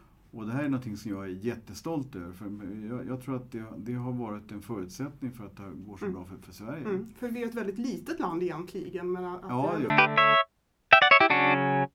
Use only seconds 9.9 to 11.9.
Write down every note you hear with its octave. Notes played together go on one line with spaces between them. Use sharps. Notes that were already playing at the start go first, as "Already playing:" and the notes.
Already playing: D3 A3 D4
G4 B4
C#5 E5
E5 G5
D5 F#5
C#5 E5
E4 G4
C#3 F#3 C#4 D4 F#4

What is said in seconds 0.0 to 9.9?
Och det här är någonting som jag är jättestolt över. För jag, jag tror att det, det, har varit en förutsättning för att det går så Mm. bra för, för Sverige. Mm. För vi är ett väldigt litet land egentligen men att Ja, det ja.